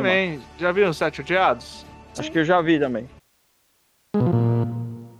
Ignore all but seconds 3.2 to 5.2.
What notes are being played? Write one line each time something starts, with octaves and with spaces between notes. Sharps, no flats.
G#3
B2
F3
A#2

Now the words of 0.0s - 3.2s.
também. Já viram os Sete Odiados? Acho que eu já vi também.